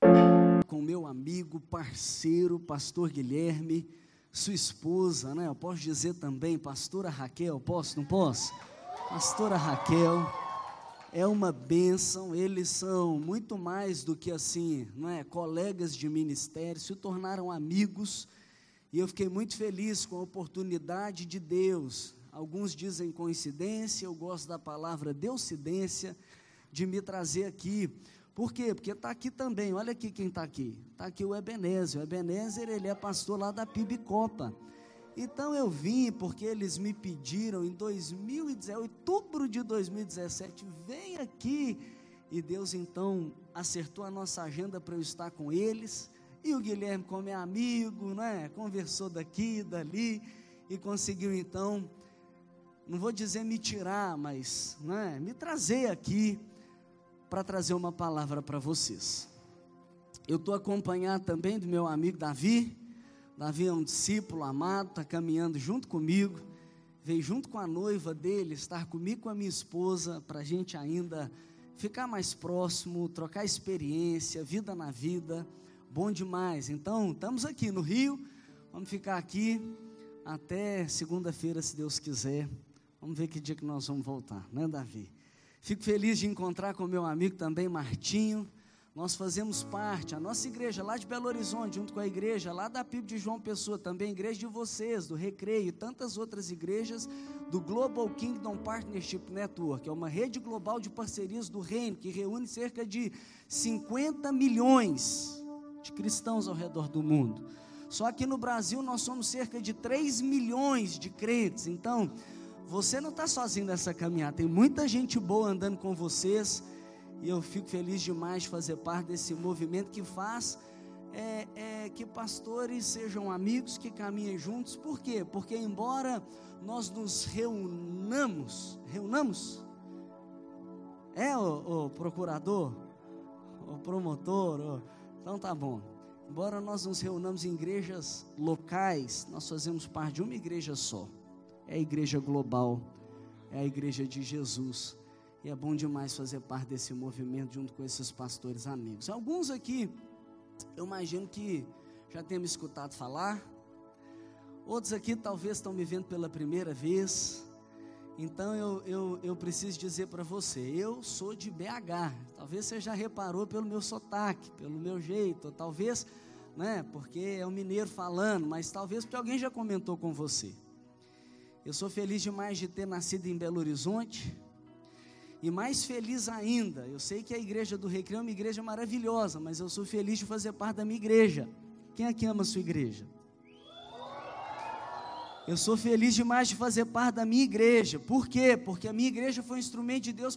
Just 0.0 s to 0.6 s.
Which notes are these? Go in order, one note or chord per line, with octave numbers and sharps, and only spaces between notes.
F3 A3 C#4